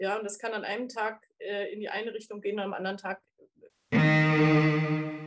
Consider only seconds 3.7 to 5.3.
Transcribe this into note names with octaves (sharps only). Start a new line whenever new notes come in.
D#3